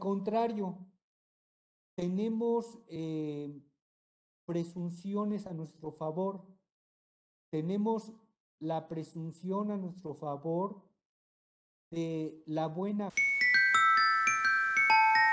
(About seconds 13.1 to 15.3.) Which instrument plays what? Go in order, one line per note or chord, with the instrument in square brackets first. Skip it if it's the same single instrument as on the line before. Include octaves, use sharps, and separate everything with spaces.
[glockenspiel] C#7
B6
G6
E6
A6
D7
G6
C#7
A5
A#6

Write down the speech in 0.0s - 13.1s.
contrario, tenemos eh, presunciones a nuestro favor, tenemos la presunción a nuestro favor de la buena